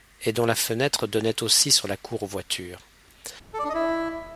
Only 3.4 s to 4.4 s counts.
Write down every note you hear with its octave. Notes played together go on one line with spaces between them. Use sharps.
A4
D5
D4
D#5
E4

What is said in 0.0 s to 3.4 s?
et dont la fenêtre donnait aussi sur la cour aux voitures.